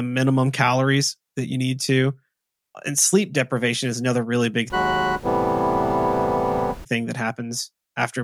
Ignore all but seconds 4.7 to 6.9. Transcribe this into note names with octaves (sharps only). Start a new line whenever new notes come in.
D#2 F#3 G#3 F#4 B5 F#6
A2 C3 E3 G3 B3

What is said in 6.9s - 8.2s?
thing that happens after